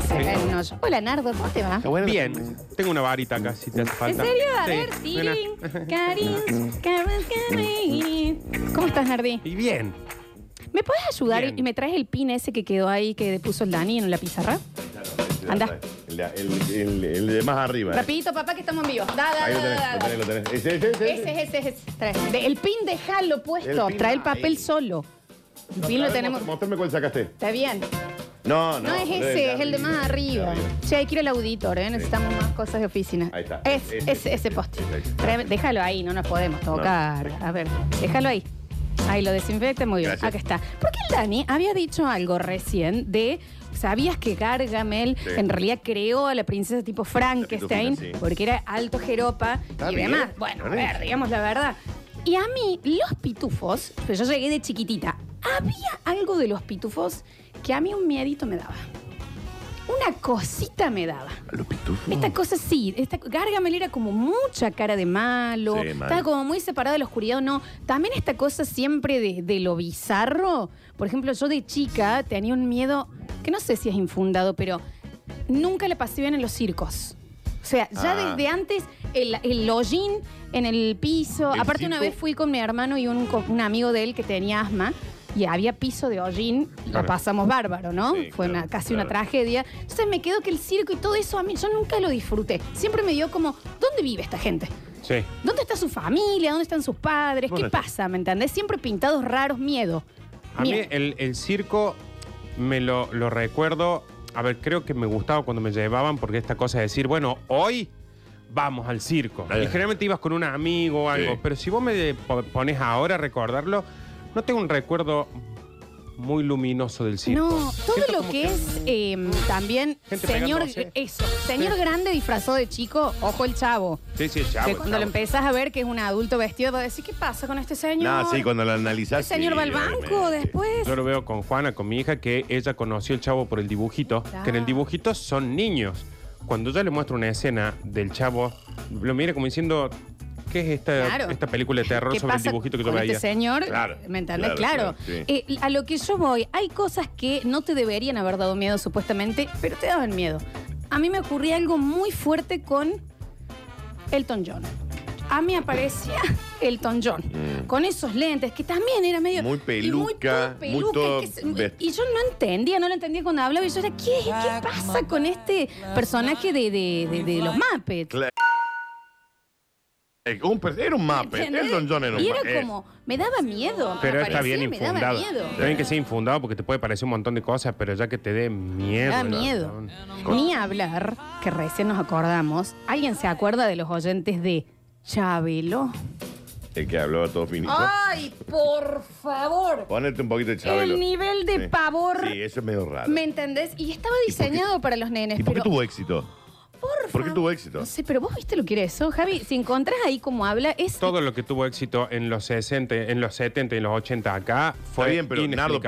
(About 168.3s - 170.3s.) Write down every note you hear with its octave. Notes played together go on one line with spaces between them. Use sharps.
A#5 F#6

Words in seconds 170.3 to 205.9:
Un per- era un mapa. ¿Entendés? Elton John era un Y era Muppet. como, me daba miedo. Pero está bien aparecía y me daba infundado. miedo. Está bien que sea infundado porque te puede parecer un montón de cosas, pero ya que te dé miedo. Me da ¿no? miedo. No. Ni hablar, que recién nos acordamos. ¿Alguien se acuerda de los oyentes de Chabelo? El que hablaba todo finito. ¡Ay, por favor! Ponete un poquito de Chabelo. El nivel de Sí. pavor. Sí, eso es medio raro. ¿Me entendés? Y estaba diseñado para los nenes, ¿Y por qué pero. tuvo éxito? Por, por qué favor. tuvo éxito? No sé, pero vos viste lo que era eso, Javi. Si encontrás ahí cómo habla, es. Todo lo que tuvo éxito en los 60, en los 70 y los 80 acá fue Está bien, pero Nardo, inexplicable.